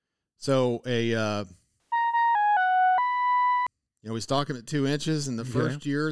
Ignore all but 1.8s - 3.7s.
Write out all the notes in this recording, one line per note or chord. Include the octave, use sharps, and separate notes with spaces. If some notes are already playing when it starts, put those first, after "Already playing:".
A#5
A#5
G#5
F#5
B5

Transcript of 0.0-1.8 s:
so a uh,